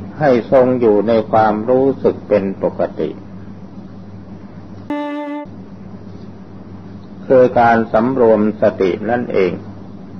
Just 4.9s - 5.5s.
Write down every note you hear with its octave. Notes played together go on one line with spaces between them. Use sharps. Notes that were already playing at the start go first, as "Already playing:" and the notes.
Already playing: D4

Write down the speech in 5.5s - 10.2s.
คือการสำรวมสตินั่นเอง